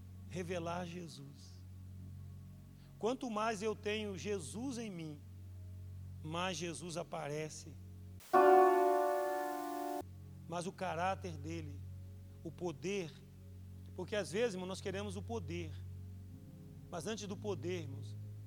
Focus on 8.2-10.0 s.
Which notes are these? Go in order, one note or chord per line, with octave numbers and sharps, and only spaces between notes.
D4 F4 F#4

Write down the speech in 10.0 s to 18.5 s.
mais o caráter dele, o poder. Porque às vezes, irmão, nós queremos o poder. Mas antes do poder, irmãos,